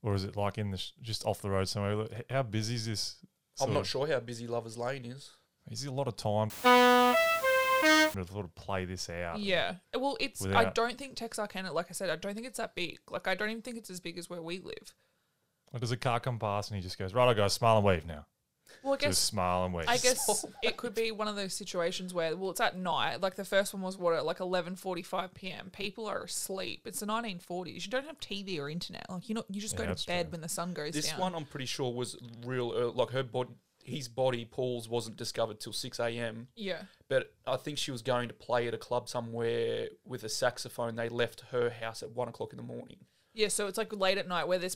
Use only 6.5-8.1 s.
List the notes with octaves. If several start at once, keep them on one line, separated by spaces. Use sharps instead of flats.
B3
E5
C5
D#4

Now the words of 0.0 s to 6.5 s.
or is it like in the sh- just off the road somewhere? How busy is this? I'm not of- sure how busy Lovers Lane is. Is there a lot of time